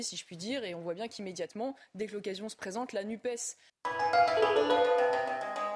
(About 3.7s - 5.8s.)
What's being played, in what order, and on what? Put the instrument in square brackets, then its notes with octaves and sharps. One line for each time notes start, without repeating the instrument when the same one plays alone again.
[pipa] E3 [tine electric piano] B5
[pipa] E3 [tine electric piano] G#5
[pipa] E3 [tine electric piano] F5
[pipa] E3 [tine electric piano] E5
[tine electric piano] A4
[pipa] E3 [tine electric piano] G#4
[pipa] D4 [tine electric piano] A4
[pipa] F3 [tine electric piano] B4
[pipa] F3
C3
C3
C3
G#3
G#3